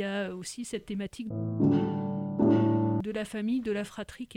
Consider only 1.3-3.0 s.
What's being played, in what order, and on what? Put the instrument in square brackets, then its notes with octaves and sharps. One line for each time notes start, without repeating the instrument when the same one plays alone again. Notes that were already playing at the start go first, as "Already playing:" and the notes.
Already playing: [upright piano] A2 E3 B3 E4
D3 G3 D4 A4
A2 G3 D4 A4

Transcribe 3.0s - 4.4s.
de la famille, de la fratrie, qui